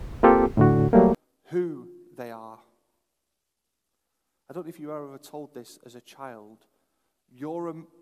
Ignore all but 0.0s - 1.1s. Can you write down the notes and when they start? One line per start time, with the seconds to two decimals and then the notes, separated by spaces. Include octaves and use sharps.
0.23 A#3 C4 F4 G4 A4
0.57 A2 D3 F#4
0.93 F#3 G3 A3 A#3